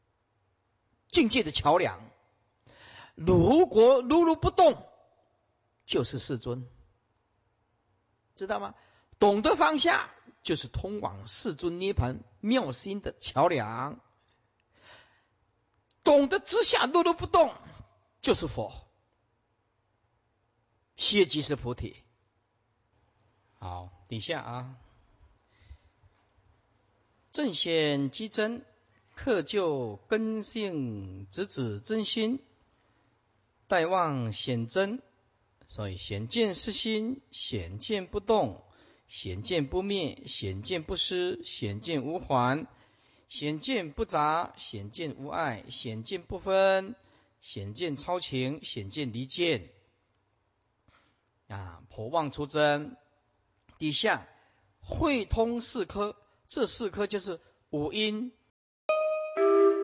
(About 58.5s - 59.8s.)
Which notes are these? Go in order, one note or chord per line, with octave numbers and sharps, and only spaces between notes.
D#5
E4 G4